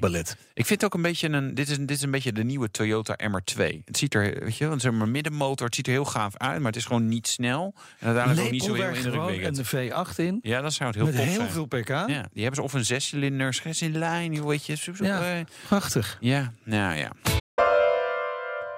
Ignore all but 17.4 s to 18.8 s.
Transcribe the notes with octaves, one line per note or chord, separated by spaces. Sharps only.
B4 C5 D5 E5 F5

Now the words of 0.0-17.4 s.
ballet. Ik vind het ook een beetje een. Dit is, dit is een beetje de nieuwe Toyota MR2. Het ziet er, weet je, wel, zeg maar middenmotor. Het ziet er heel gaaf uit, maar het is gewoon niet snel. En uiteindelijk ook niet zo heel indrukwekkend. een V8 in, Ja, dat zou het heel met heel zijn. veel pk. Ja, die hebben ze of een zescilinder, schets in lijn, weet je. zo- zo- Ja. eh, Prachtig. ja, nou ja.